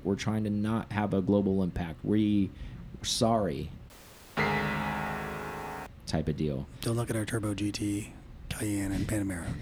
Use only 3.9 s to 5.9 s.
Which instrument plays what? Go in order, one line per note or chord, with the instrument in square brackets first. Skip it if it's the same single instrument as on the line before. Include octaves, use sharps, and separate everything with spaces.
[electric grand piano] G#1 D2 G#3 A#4 B6 C7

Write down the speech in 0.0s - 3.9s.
We're trying to not have a global impact. We sorry